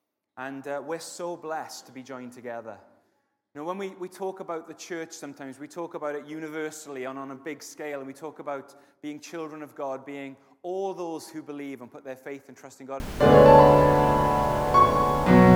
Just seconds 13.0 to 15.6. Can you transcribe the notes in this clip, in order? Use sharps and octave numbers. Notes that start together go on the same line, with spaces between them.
D2 D3 G#3 B3 D5
C#5
A5
B5
C#6
B2 F#3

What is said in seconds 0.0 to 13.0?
And uh, we're so blessed to be joined together. Know, when we, we talk about the church sometimes, we talk about it universally and on a big scale, and we talk about being children of God, being all those who believe and put their faith and trust in God.